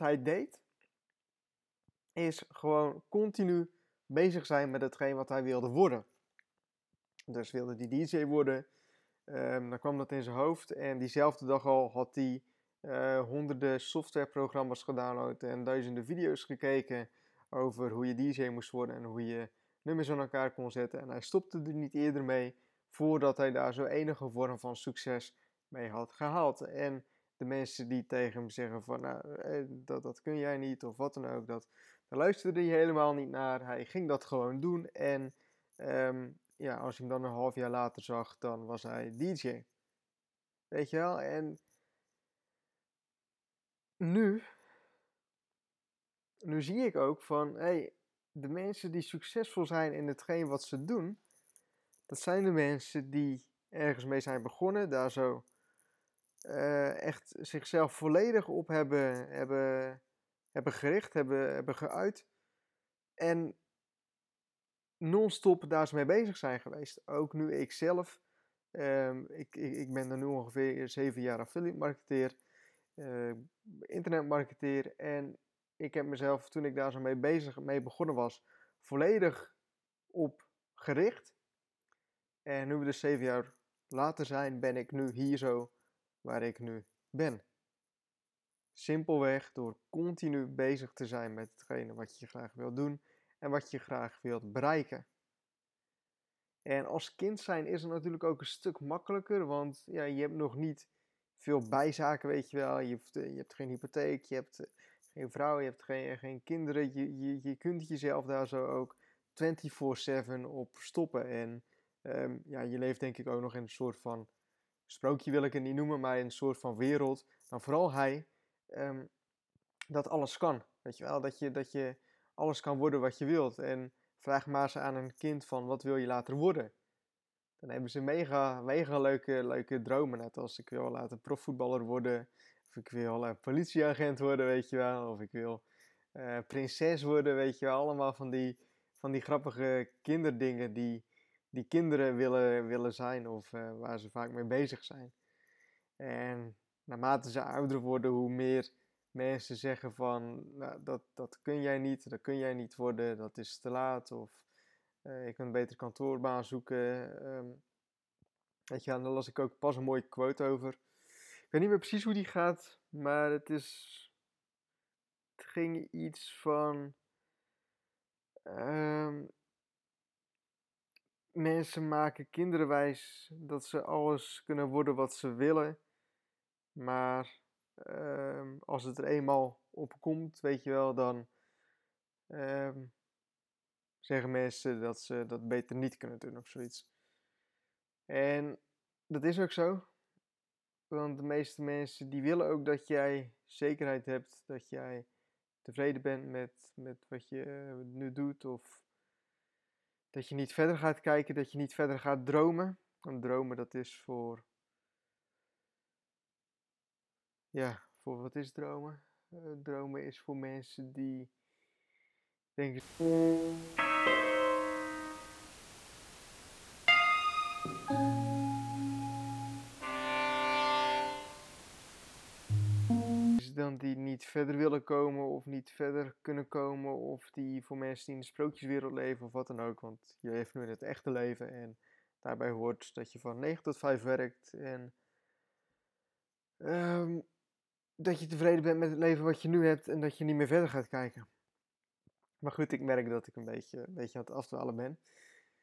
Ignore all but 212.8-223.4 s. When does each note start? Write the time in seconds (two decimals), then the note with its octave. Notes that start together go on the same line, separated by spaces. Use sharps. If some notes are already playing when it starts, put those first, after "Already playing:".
213.00 E3
213.78 D#4 C#5 E5
214.07 C5
216.88 F5 D#6
217.88 A#2 C#4 G#5
219.82 C3 D4
222.50 G#2
222.90 A#3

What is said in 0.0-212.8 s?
hij deed, is gewoon continu bezig zijn met hetgeen wat hij wilde worden. Dus wilde die DJ worden, um, dan kwam dat in zijn hoofd en diezelfde dag al had hij uh, honderden softwareprogramma's gedownload en duizenden video's gekeken over hoe je DJ moest worden en hoe je nummers aan elkaar kon zetten. En hij stopte er niet eerder mee voordat hij daar zo enige vorm van succes mee had gehaald. En de mensen die tegen hem zeggen van nou, eh, dat, dat kun jij niet of wat dan ook, dat, daar luisterde hij helemaal niet naar. Hij ging dat gewoon doen en um, ja, als je hem dan een half jaar later zag, dan was hij DJ. Weet je wel? En nu, nu zie ik ook van, hey, de mensen die succesvol zijn in hetgeen wat ze doen, dat zijn de mensen die ergens mee zijn begonnen, daar zo uh, echt zichzelf volledig op hebben, hebben, hebben gericht, hebben, hebben geuit. En non-stop daar mee bezig zijn geweest. Ook nu ik zelf, um, ik, ik, ik, ben er nu ongeveer zeven jaar affiliate marketeer. uh, internetmarketeer. En ik heb mezelf, toen ik daar zo mee bezig mee begonnen was, volledig op gericht. En nu we dus zeven jaar later zijn, ben ik nu hier zo waar ik nu ben. Simpelweg door continu bezig te zijn met hetgene wat je graag wilt doen en wat je graag wilt bereiken. En als kind zijn is het natuurlijk ook een stuk makkelijker, want ja, je hebt nog niet veel bijzaken, weet je wel. Je, hebt, je hebt geen hypotheek, je hebt eh, geen vrouw, je hebt geen, geen kinderen. Je, je, je kunt jezelf daar zo ook 24/7 op stoppen. En Ehm, ja, je leeft denk ik ook nog in een soort van sprookje wil ik het niet noemen, maar in een soort van wereld. Dan vooral hij, um, dat alles kan. Weet je wel, dat je, dat je alles kan worden wat je wilt. En vraag maar eens aan een kind van wat wil je later worden? Dan hebben ze mega, mega leuke, leuke dromen. Net als ik wil later profvoetballer worden. Of ik wil uh, politieagent worden, weet je wel. Of ik wil uh, prinses worden, weet je wel. Allemaal van die, van die grappige kinderdingen die, die kinderen willen, willen zijn of uh, waar ze vaak mee bezig zijn. En naarmate ze ouder worden, hoe meer mensen zeggen van nou, dat, dat kun jij niet, dat kun jij niet worden, dat is te laat of uh, je kunt een betere kantoorbaan zoeken. Um, weet je, daar las ik ook pas een mooie quote over. Ik weet niet meer precies hoe die gaat, maar het is. Het ging iets van. Um, mensen maken kinderen wijs dat ze alles kunnen worden wat ze willen. Maar ehm, als het er eenmaal op komt, weet je wel, dan ehm, zeggen mensen dat ze dat beter niet kunnen doen of zoiets. En dat is ook zo. Want de meeste mensen die willen ook dat jij zekerheid hebt, dat jij tevreden bent met, met wat je eh, nu doet of dat je niet verder gaat kijken, dat je niet verder gaat dromen. En dromen, dat is voor. Ja, voor wat is dromen? Uh, dromen is voor mensen die. Denken